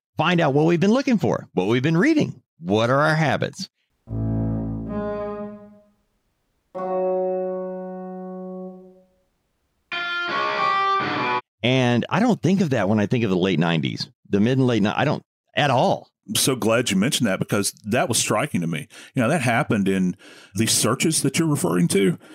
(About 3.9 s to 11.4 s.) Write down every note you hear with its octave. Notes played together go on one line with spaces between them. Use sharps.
A1
G#3
F#3 F#4
F4
G#3 C#4
G4
G#2 D3
B2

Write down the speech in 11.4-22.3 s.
And I don't think of that when I think of the late 90s, the mid and late, I don't at all. I'm so glad you mentioned that because that was striking to me. You know, that happened in these searches that you're referring to.